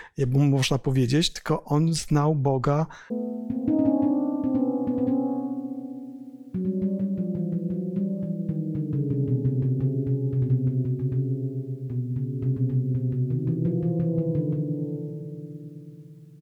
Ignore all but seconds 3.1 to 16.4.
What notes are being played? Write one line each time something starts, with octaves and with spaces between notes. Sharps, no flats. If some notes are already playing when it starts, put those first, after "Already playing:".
Already playing: A3 B3
A#3 C4
C#4 D#4
C#4
C4 D4
C4 D4
C4
B3 C#4
B3
C4
B3 C#4
F#3
G3
G3
G3
F3
E3
F3
F#3
G3
E3
D#3
D3
C#3
C3
B2
C3
C3
C#3
C3
C3
B2
C3
C3
C3
C#3
C3
B2
C#3
C3
B2
C3
B2
C3
D#3
E3
F3
E3
E3
D#3
D3
D3